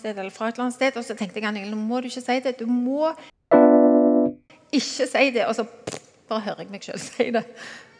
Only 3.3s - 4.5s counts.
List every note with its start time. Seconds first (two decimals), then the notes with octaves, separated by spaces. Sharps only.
3.51 B3 D4 F4 B4 D5 E5